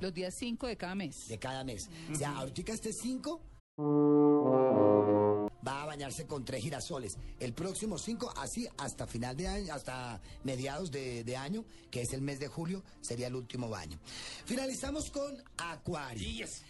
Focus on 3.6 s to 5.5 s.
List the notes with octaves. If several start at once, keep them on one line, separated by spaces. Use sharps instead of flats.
D3
C3
G#2
G#2